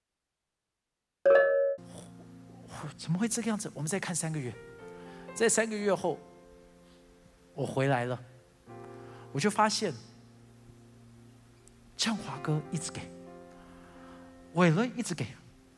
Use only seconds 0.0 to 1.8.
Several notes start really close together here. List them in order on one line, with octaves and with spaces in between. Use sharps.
C#5 A#4 D#5